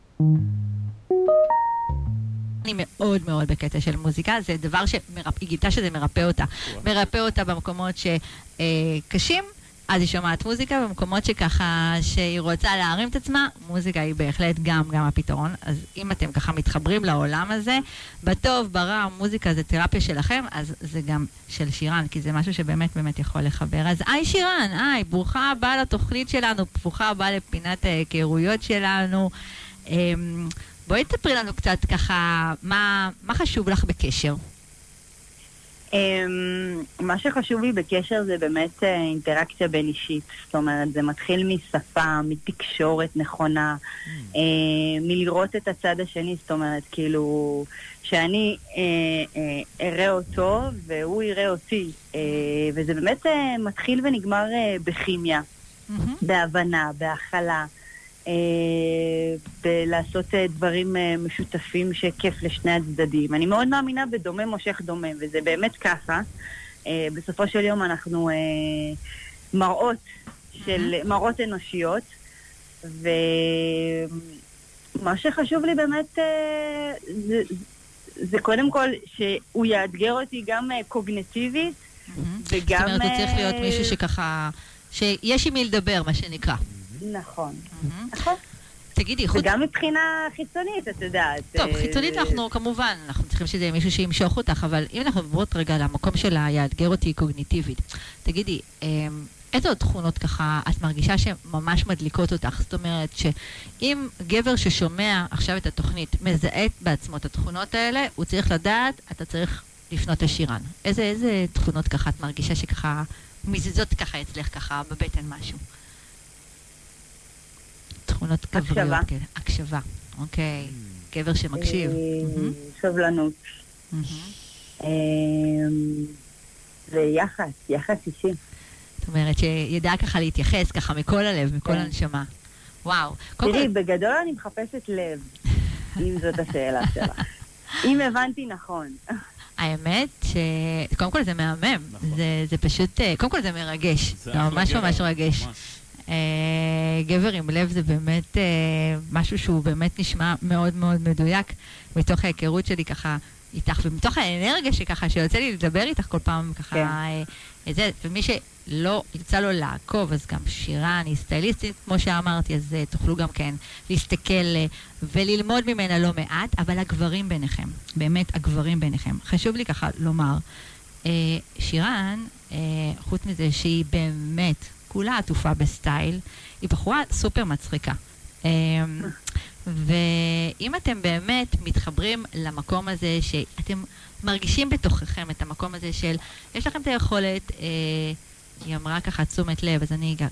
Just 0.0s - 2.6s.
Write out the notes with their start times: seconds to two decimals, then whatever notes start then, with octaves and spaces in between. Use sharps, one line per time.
0.20 D#3
0.39 G#2
1.11 F#4
1.28 D#5
1.50 A#5
1.89 C#2
2.07 A2